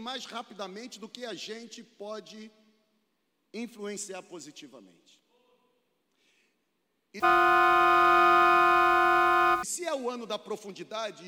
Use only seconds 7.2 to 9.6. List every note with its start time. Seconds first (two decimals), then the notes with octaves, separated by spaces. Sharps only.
7.23 F4 F#5 D#6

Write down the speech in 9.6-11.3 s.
se é o ano da profundidade,